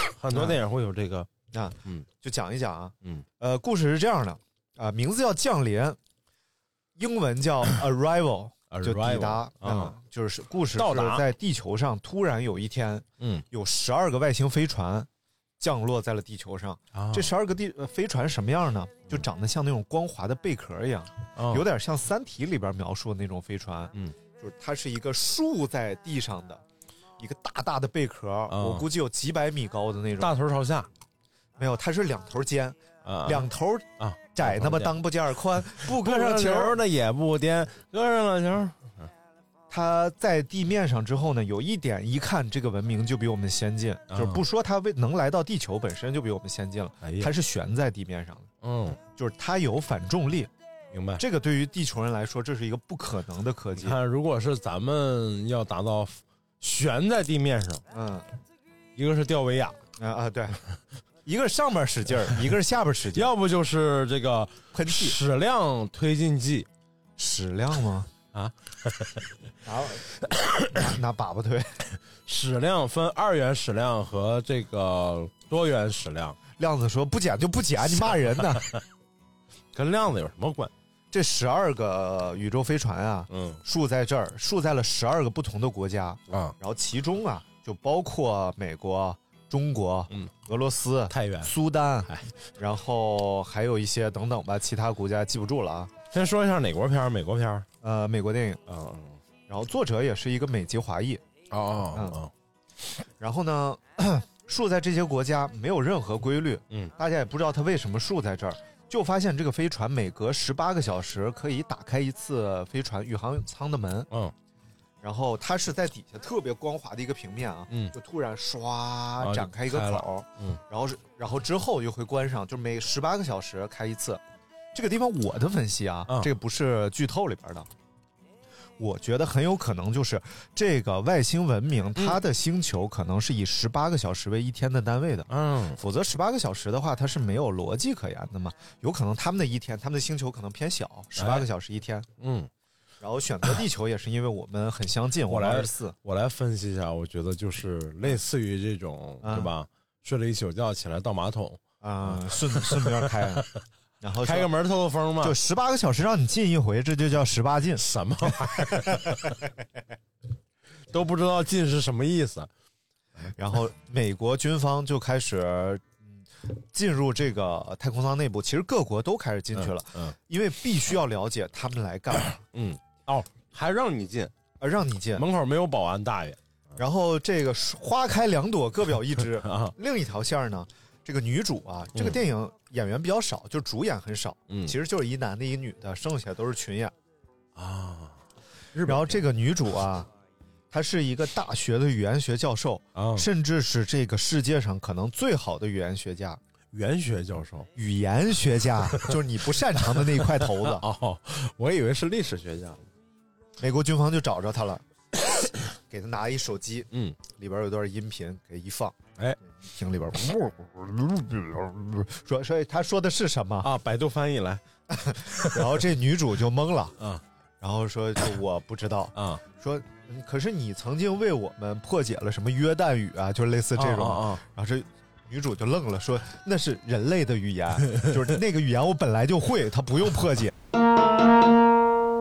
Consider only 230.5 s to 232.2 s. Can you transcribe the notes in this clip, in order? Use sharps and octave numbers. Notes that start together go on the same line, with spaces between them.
A#3
A3
A#3
A#3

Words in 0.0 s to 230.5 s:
很多电影会有这个，啊，嗯就讲一讲啊，嗯。呃，故事是这样的啊、名字叫降临，英文叫 arrival，就抵达啊嗯就是故事到达是在地球上突然有一天嗯有十二个外星飞船降落在了地球上。啊这十二个地呃飞船什么样呢？就长得像那种光滑的贝壳一样，啊有点像《三体》里边描述的那种飞船。嗯，就是它是一个竖在地上的一个大大的贝壳，我估计有几百米高的那种。大头朝下没有，它是两头尖，啊，两头啊窄那么当不尖儿宽， 不搁上球球。的也不颠，搁上了球，它在地面上之后呢，有一点一看这个文明就比我们先进，就是不说它为能来到地球本身就比我们先进了，哎它是悬在地面上的，嗯，就是它有反重力。明白。这个对于地球人来说，这是一个不可能的科技。你看，如果是咱们要达到悬在地面上，嗯。一个是吊威亚，啊啊，对，一个是上边使劲儿， 一个是下边使劲儿，要不就是这个喷气。矢量推进剂。矢量吗？啊，拿拿拿粑粑推。矢量分二元矢量和这个多元矢量，亮子说不减就不减，你骂人呢？跟量子有什么关？这十二个宇宙飞船啊，嗯竖在这儿，竖在了十二个不同的国家，啊，然后其中啊，就包括美国、中国、嗯俄罗斯、太原。苏丹哎，然后还有一些等等吧，其他国家记不住了啊。先说一下哪国片儿？美国片儿？呃，美国电影，嗯嗯。然后作者也是一个美籍华裔，哦哦然后呢，树在这些国家没有任何规律，嗯，大家也不知道它为什么树在这儿，就发现这个飞船每隔十八个小时可以打开一次飞船宇航舱的门，嗯。然后它是在底下特别光滑的一个平面啊，嗯。就突然唰展开一个口，嗯，然后是然后之后又会关上，就每十八个小时开一次。这个地方我的分析啊，嗯这个不是剧透里边的。我觉得很有可能就是这个外星文明，嗯它的星球可能是以十八个小时为一天的单位的，嗯否则十八个小时的话，它是没有逻辑可言的嘛。有可能他们的一天，他们的星球可能偏小，十八个小时一天。嗯，然后选择地球也是因为我们很相近，我来二十四。我来分析一下，我觉得就是类似于这种，嗯对吧？睡了一宿觉，起来倒马桶，啊、顺顺便开，然后开个门透透风嘛。就十八个小时让你进一回，这就叫十八进。什么玩意儿？都不知道“进”是什么意思。然后美国军方就开始嗯进入这个太空舱内部，其实各国都开始进去了，嗯因为必须要了解他们来干嘛，嗯，哦，还让你进，呃，让你进。门口没有保安大爷然后这个花开两朵，各表一枝 啊。另一条线呢，这个女主啊，这个电影演员比较少，就主演很少，嗯其实就是一男的，一女的，剩下都是群演。啊然后这个女主啊，她是一个大学的语言学教授，啊！甚至是这个世界上可能最好的语言学家。语言学教授语言学家 就是你不擅长的那一块头子。哦，我以为是历史学家。美国军方就找着他了，给他拿一手机，嗯，里边有段音频，给一放，哎听里边说说他说的是什么，啊，百度翻译来。然后这女主就懵了，嗯。然后说就我不知道，嗯。说嗯可是你曾经为我们破解了什么约旦语啊，就类似这种，啊啊。然后这。女主就愣了，说：“那是人类的语言，就是那个语言我本来就会，它不用破解。